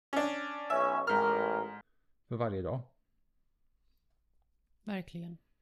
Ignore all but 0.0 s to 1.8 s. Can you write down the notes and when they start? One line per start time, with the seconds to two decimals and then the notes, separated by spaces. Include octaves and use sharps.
0.13 C#4 D4
0.70 B1 C#4 E5
1.07 A1 G#2 A#4 F6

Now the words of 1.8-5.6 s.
För varje dag. Verkligen.